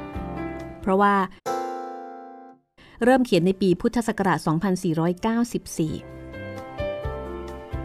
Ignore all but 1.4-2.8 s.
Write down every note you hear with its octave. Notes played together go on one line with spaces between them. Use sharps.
A#3 C4 F4 A4 B4 F5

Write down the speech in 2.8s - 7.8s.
เริ่มเขียนในปีพุทธศักราช 2494